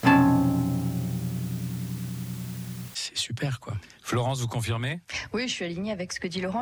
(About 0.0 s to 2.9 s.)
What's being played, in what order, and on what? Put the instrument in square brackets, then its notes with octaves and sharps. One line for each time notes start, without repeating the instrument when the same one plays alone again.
[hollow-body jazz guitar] B1 F2 C3 C#4 A5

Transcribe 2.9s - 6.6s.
super quoi. Florence, vous confirmez? Oui, je suis alignée avec ce que dit Laurent.